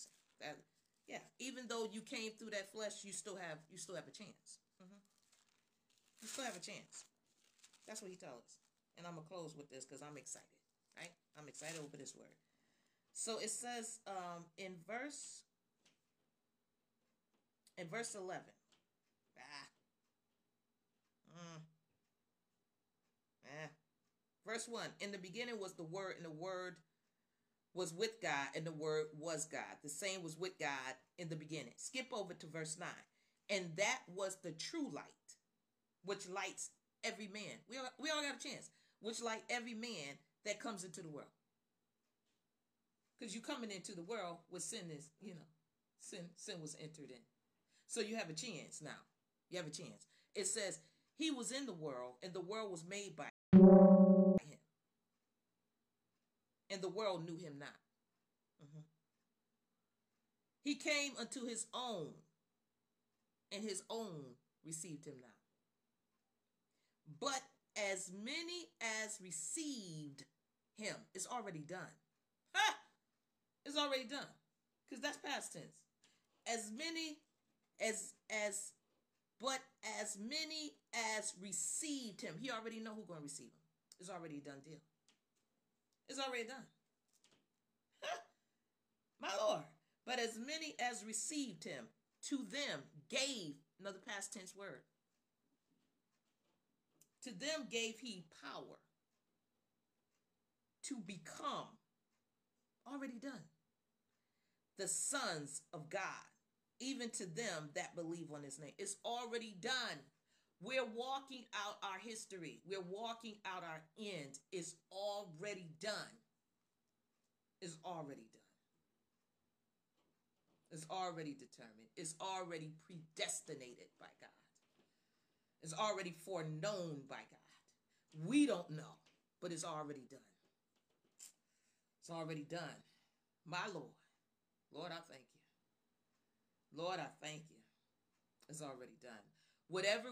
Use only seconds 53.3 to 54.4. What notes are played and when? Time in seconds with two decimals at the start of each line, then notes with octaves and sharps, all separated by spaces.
53.53 F#3 G3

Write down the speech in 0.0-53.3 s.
say that. Yeah, even though you came through that flesh, you still have you still have a chance. Mm-hmm. You still have a chance. That's what he tells us. And I'm gonna close with this because I'm excited. Right? I'm excited over this word. So it says um, in verse in verse eleven. Ah. Mm. Eh. Verse 1 In the beginning was the Word, and the Word was with God, and the Word was God. The same was with God in the beginning. Skip over to verse 9. And that was the true light, which lights every man. We all, we all got a chance. Which light every man that comes into the world. Because you coming into the world with sin is, you know, sin sin was entered in. So you have a chance now. You have a chance. It says, He was in the world, and the world was made by